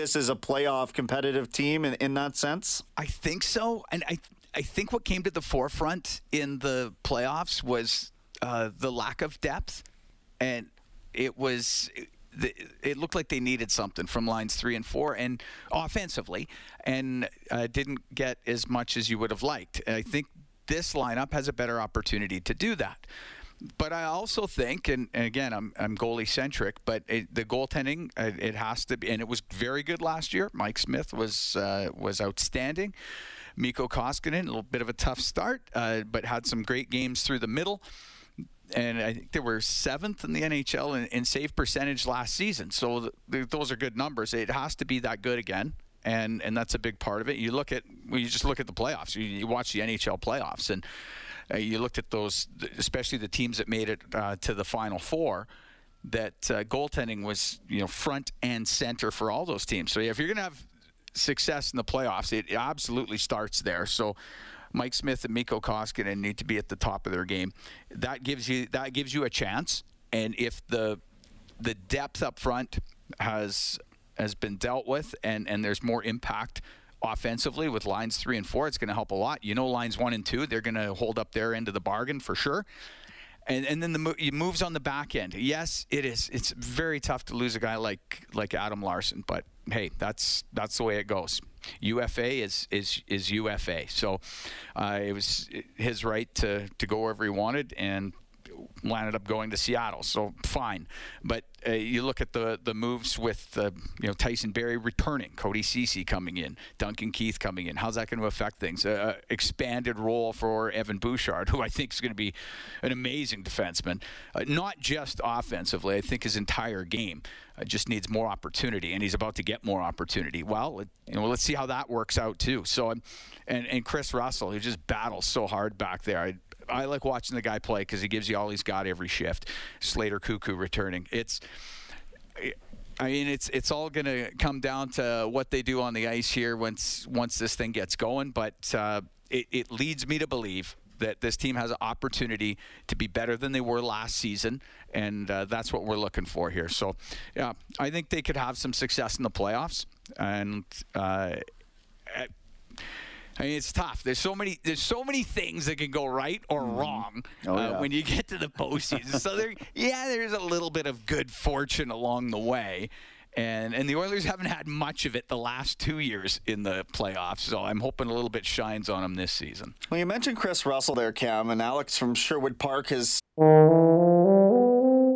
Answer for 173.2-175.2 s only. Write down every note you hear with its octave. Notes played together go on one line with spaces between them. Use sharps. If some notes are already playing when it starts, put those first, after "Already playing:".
D#3
E3
F3
G3
B3
C4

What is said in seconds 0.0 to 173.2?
this is a playoff competitive team in, in that sense? I think so, and I I think what came to the forefront in the playoffs was uh, the lack of depth, and it was it looked like they needed something from lines three and four, and offensively, and uh, didn't get as much as you would have liked. And I think this lineup has a better opportunity to do that. but I also think, and, and again, I'm, I'm goalie centric, but it, the goaltending it, it, has to be, and it was very good last year. Mike Smith was uh, was outstanding. Mikko Koskinen, a little bit of a tough start, uh, but had some great games through the middle. And I think they were seventh in the NHL in, in save percentage last season. So th- those are good numbers. It has to be that good again and and that's a big part of it. You look at when you just look at the playoffs. You, you watch the NHL playoffs, and uh, you looked at those, especially the teams that made it uh, to the Final Four. That uh, goaltending was you know front and center for all those teams. So if you're going to have success in the playoffs, it absolutely starts there. So. Mike Smith and Mikko Koskinen need to be at the top of their game. That gives you that gives you a chance. And if the the depth up front has has been dealt with, and and there's more impact offensively with lines three and four. It's going to help a lot. You know, lines one and two, they're going to hold up their end of the bargain for sure. And, and then the moves on the back end. Yes, it is. It's very tough to lose a guy like like Adam Larsson, but hey, that's that's the way it goes. UFA is is is UFA. So uh, it was his right to to go wherever he wanted, and landed up going to Seattle. So fine, but uh, you look at the the moves with uh, you know Tyson Barrie returning, Cody Ceci coming in, Duncan Keith coming in. How's that going to affect things? Uh, expanded role for Evan Bouchard, who I think is going to be an amazing defenseman, uh, not just offensively. I think his entire game uh, just needs more opportunity, and he's about to get more opportunity. Well, you know, let's see how that works out too. So, and and Kris Russell, who just battles so hard back there. I, I like watching the guy play because he gives you all he's got every shift. Slater Koekkoek returning. It's. I mean, it's it's all going to come down to what they do on the ice here once once this thing gets going. But uh, it, it leads me to believe that this team has an opportunity to be better than they were last season, and uh, that's what we're looking for here. So, yeah, I think they could have some success in the playoffs, and uh, I mean, it's tough. There's so many. There's so many things that can go right or mm-hmm. wrong oh, uh, when you get to the postseason. so there, yeah, there's a little bit of good fortune along the way, and and the Oilers haven't had much of it the last two years in the playoffs. So I'm hoping a little bit shines on them this season. Well, you mentioned Kris Russell there, Cam, and Alex from Sherwood Park has,